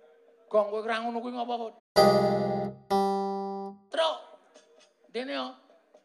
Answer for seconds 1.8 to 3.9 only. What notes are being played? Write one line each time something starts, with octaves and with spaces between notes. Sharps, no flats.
C2 F2 G#3 D4 G4 D#5
G3